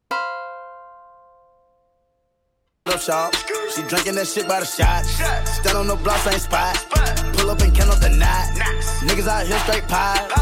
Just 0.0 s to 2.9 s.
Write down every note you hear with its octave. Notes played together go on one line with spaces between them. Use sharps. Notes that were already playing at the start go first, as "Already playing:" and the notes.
C5 F5 B5